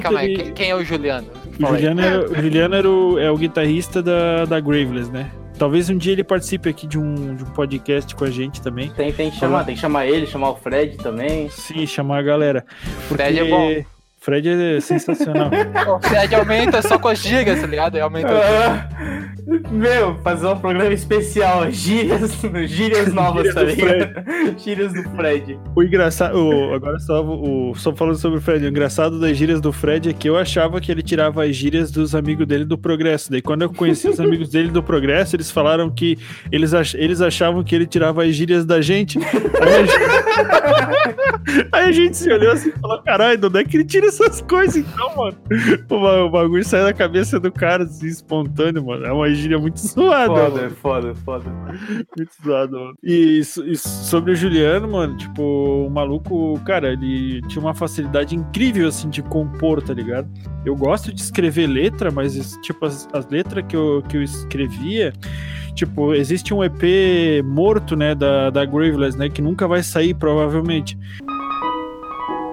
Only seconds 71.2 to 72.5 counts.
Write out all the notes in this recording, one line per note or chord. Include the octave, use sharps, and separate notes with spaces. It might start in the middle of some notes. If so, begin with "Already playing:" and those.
Already playing: C#4
D#6
C#6
D#6
D#4 B4 B5
D#6
C#6
B5
D#4 F#4 B4 G#5